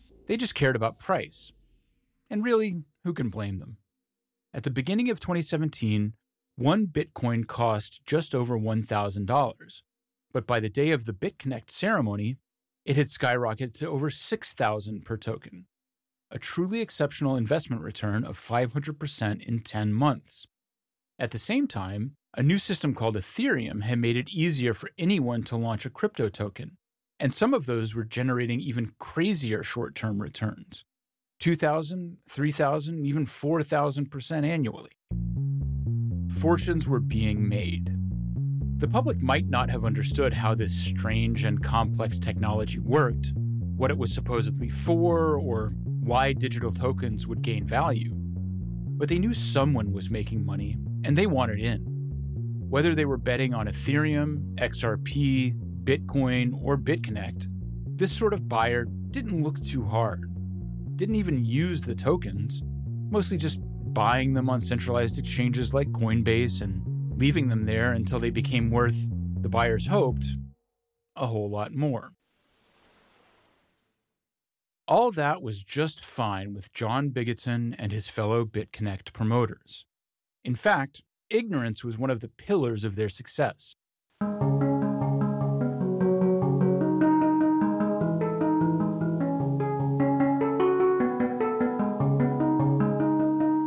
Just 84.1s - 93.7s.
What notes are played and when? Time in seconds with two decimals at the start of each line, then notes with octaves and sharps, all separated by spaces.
84.21 G#3
84.41 C#3
84.61 C#4
84.82 G#3
85.01 C#3
85.21 G#3
85.41 C#3
85.61 B3
85.81 F#3
86.01 F#3
86.21 F#3
86.42 C#3
86.61 F#3
86.81 D#4
87.01 D#4
87.21 D#4
87.41 D#4
87.61 G#3
87.80 G#3
88.01 E3
88.21 A4
88.41 D#4
88.61 E3
88.80 G#3
89.01 E3
89.21 C#4
89.40 C#3
89.60 G#4
89.80 C#3
90.00 C#4
90.20 C#4
90.41 A4
90.60 F#4
90.80 F#4
91.00 B3
91.20 B3
91.40 A4
91.61 B3
91.79 G#3
92.00 C#3
92.20 B3
92.40 D#4
92.60 C#3
92.80 G#3
93.00 D#4
93.20 D#4
93.40 D#4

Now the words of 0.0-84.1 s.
They just cared about price. And really, who can blame them? At the beginning of 2017, one Bitcoin cost just over $1,000. But by the day of the BitConnect ceremony, it had skyrocketed to over 6,000 per token, a truly exceptional investment return of 500% in 10 months. At the same time, a new system called Ethereum had made it easier for anyone to launch a crypto token, and some of those were generating even crazier short term returns 2,000, 3,000, even 4,000% annually. Fortunes were being made. The public might not have understood how this strange and complex technology worked, what it was supposedly for, or why digital tokens would gain value. But they knew someone was making money, and they wanted in. Whether they were betting on Ethereum, XRP, Bitcoin, or BitConnect, this sort of buyer didn't look too hard. Didn't even use the tokens, mostly just buying them on centralized exchanges like Coinbase and leaving them there until they became worth, the buyers hoped, a whole lot more. All that was just fine with John Bigatton and his fellow BitConnect promoters. In fact, ignorance was one of the pillars of their success